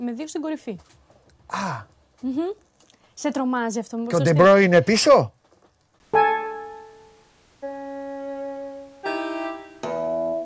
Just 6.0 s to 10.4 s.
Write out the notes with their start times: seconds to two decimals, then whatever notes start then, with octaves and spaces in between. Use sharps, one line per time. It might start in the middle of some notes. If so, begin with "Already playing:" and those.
6.14 A4 G#5 A5
7.63 C#4
9.04 D#4 E4 G4
9.83 E2